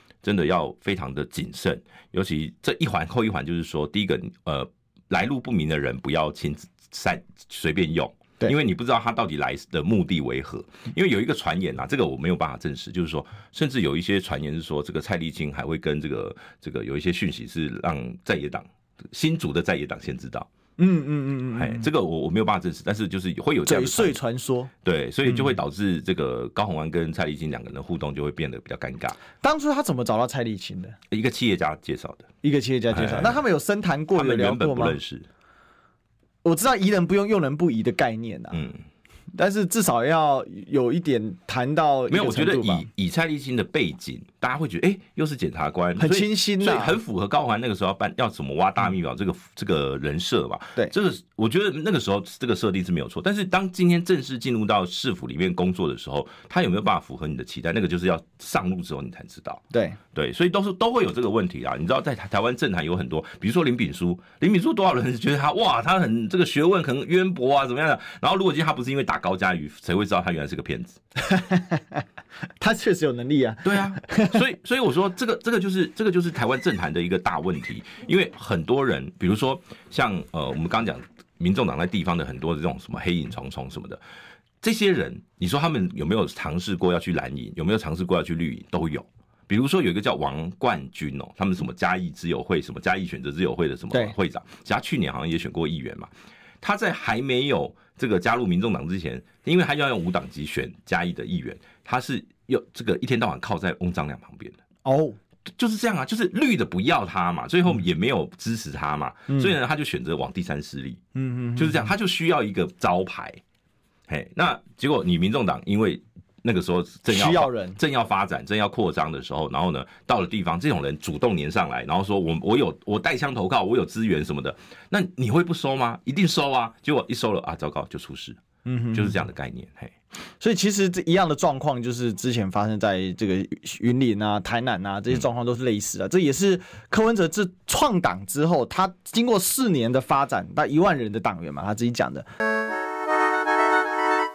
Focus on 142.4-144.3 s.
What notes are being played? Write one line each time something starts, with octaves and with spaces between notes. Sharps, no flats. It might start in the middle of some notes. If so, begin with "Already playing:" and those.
Already playing: A3 C#5
D#4 F#4 A4
D#4 F#4 A4 D#5
D#5
F#5
D#4 F#4 A4 G#5
E5
F#5
D#4 F#4 A4 G#5
B5
A5
B5